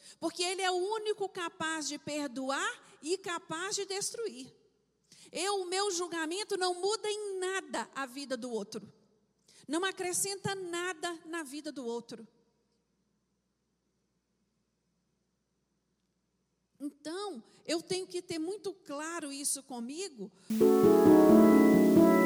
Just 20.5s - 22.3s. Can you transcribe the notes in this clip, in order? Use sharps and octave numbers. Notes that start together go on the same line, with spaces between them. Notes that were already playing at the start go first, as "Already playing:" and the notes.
Already playing: A3
C#4 F#4 A4
F#3 E4 G#4
F#3 D#4 F#4
A3 E4
C#4
F#3
F#3 E4